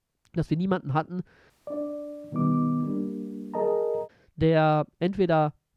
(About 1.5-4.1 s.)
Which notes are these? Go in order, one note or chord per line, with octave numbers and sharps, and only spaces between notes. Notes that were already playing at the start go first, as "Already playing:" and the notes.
D4 D5
B2 D#3 G3 B3 D#4 D6
G3 A#3 D4
G#4 A#4 D#5 A5 A#5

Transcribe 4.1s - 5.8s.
der entweder